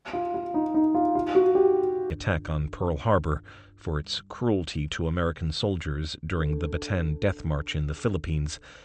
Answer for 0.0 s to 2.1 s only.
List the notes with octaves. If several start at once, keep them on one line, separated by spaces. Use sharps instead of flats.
F4
F4
D#4
D#4
F4
F4
F#4
G4